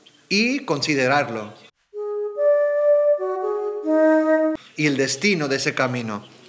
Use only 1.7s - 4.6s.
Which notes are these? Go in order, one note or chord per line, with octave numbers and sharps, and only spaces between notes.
G#4
D5
F#4
G#4
D#4